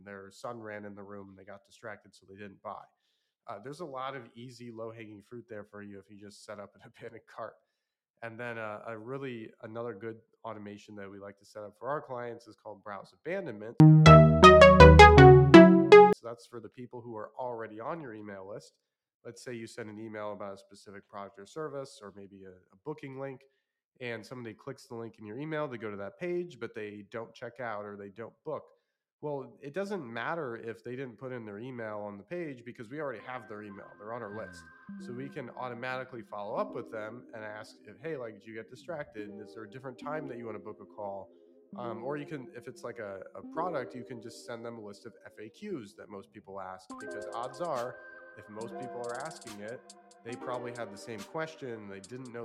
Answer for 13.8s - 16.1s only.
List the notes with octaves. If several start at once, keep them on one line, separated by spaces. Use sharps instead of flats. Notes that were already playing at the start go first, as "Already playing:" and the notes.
Already playing: D#3
D#2 E5
F#3 D#5
C#5
D#2 B4
G#4
C#3 F#4
F#3 E4
G#4